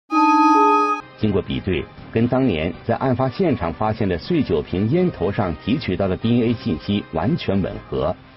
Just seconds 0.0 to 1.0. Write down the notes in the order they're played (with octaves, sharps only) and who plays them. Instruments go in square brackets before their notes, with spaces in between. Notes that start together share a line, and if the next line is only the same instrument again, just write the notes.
[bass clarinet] D4 [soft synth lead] D#4 [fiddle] G#5 [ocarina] D#6
[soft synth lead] G#4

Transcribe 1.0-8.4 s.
经过比对，跟当年在案发现场发现的碎酒瓶烟头上提取到的 DNA 信息完全吻合。